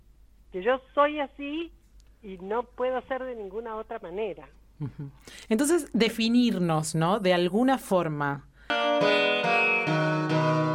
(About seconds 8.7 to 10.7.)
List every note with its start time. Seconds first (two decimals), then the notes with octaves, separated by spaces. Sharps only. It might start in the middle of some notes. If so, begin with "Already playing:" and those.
Already playing: A#3 D4
9.01 G#3 B3
9.43 F#3 A#3
9.87 D#3 F#3
10.29 B2 D#3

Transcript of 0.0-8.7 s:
Que yo soy así y no puedo ser de ninguna otra manera. Entonces, definirnos, ¿no? De alguna forma,